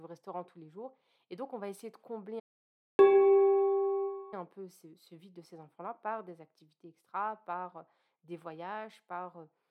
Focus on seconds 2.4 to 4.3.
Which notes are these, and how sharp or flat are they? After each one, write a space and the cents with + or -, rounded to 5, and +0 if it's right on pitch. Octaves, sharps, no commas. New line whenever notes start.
G4 +5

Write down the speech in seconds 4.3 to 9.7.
un peu ce, ce vide de ces enfants-là par des activités extra, par des voyages, par